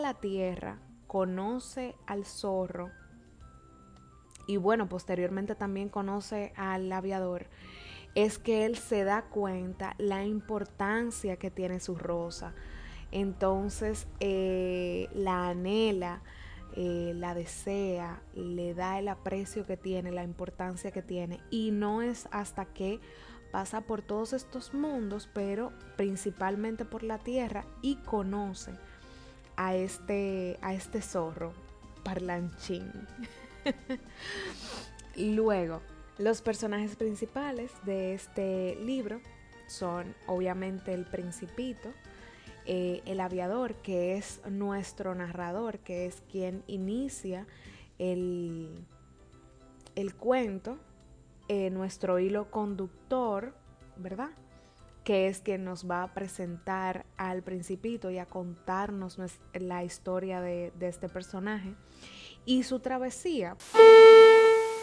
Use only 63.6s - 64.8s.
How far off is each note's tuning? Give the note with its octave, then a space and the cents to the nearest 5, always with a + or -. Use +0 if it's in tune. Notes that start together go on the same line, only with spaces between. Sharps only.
A4 +25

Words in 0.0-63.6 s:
la Tierra, conoce al zorro y bueno, posteriormente también conoce al aviador, es que él se da cuenta la importancia que tiene su rosa. Entonces eh, la anhela, eh, la desea, le da el aprecio que tiene, la importancia que tiene. Y no es hasta que pasa por todos estos mundos, pero principalmente por la tierra y conoce a este, a este zorro parlanchín. Luego, los personajes principales de este libro son obviamente el principito, eh, el aviador, que es nuestro narrador, que es quien inicia el, el cuento, eh, nuestro hilo conductor, ¿verdad? que es quien nos va a presentar al principito y a contarnos la historia de, este personaje y su travesía,